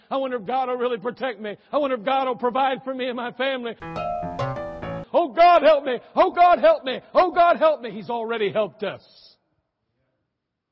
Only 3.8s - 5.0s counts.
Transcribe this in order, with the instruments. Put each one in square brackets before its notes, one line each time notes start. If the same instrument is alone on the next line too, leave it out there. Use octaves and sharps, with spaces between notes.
[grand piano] E3
[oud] D#5 F5 [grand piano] E6
[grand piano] F2
[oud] C3 C#5 [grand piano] C6
[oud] E2 [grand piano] D5
[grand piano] A1 C#5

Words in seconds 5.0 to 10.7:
Oh God help me! Oh God help me! Oh God help me! He's already helped us.